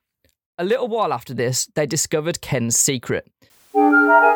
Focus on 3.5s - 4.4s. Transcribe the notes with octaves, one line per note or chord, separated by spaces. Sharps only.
D4 G#4 G5
F6
E5 A#5
G#4 A#4 G#5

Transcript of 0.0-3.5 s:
A little while after this, they discovered Ken's secret.